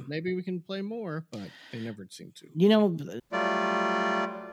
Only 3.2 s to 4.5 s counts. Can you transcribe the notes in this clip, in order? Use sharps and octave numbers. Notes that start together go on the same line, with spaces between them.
F#3 G3 A3 F4 D5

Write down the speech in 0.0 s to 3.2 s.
maybe we can play more, but they never seem to. You know,